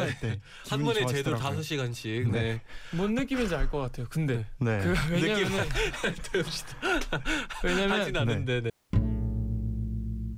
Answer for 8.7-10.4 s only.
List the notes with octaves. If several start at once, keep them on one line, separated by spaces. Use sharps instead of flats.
A#1 A2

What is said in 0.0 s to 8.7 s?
할때 한 번에 제도 다섯 시간씩. 네. 뭔 느낌인지 알 것 같아요. 근데 네. 그 왜냐면은 도영 씨도 왜냐면 하진 않은데 네.